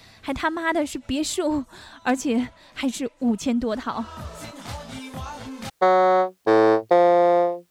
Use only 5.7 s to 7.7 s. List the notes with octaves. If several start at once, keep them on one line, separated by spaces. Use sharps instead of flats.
F#3
A2
F3